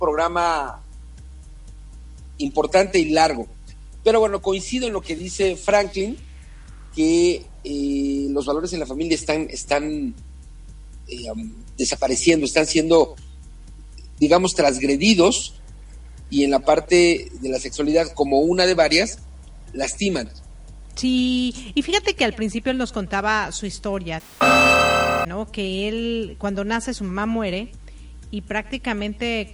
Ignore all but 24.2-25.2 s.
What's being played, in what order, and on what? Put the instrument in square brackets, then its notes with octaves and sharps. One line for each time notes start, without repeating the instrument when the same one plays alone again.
[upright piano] D#1 C4 D#6 [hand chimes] D5 F5 [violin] E6 G6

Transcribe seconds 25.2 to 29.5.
¿no? Que él, cuando nace, su mamá muere y prácticamente